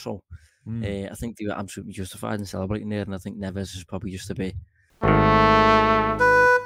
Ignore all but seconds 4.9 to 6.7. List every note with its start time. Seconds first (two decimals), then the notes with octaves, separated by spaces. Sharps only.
5.03 G#1 D#3 A3
6.20 B4